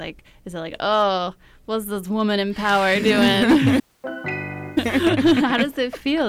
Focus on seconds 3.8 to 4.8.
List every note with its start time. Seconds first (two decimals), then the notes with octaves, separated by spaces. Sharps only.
4.04 C4 E4 F#6
4.24 G1 F#4 B6 C7 D#7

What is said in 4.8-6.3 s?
how does it feel?